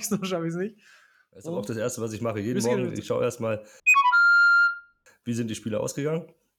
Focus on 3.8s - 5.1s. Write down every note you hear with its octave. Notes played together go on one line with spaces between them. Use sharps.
D#7
C#6
B5
F6